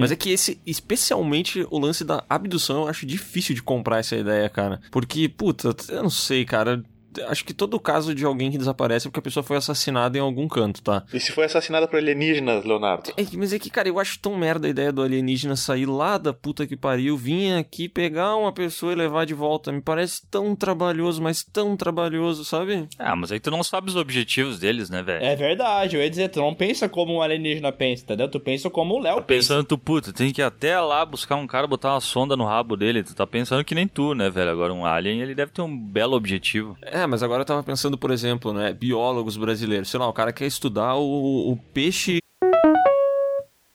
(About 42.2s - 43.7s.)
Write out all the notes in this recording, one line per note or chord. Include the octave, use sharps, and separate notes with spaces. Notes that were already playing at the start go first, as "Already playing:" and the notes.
F#4
E5
D#4
F#5
C#5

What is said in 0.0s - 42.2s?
Mas é que esse, especialmente o lance da abdução, eu acho difícil de comprar essa ideia, cara. Porque, puta, eu não sei, cara. Acho que todo caso de alguém que desaparece é porque a pessoa foi assassinada em algum canto, tá? E se foi assassinada por alienígenas, Leonardo? É mas é que, cara, eu acho tão merda a ideia do alienígena sair lá da puta que pariu, vir aqui pegar uma pessoa e levar de volta. Me parece tão trabalhoso, mas tão trabalhoso, sabe? Ah, mas aí tu não sabe os objetivos deles, né, velho? É verdade, eu ia dizer, tu não pensa como um alienígena pensa, entendeu? Tu pensa como o Léo Tá pensa. pensando, tu, puta, tem que ir até lá buscar um cara, botar uma sonda no rabo dele. Tu tá pensando que nem tu, né, velho? Agora, um alien, ele deve ter um belo objetivo. É, mas agora eu tava pensando, por exemplo, né, biólogos brasileiros. Sei lá, o cara quer estudar o, o peixe...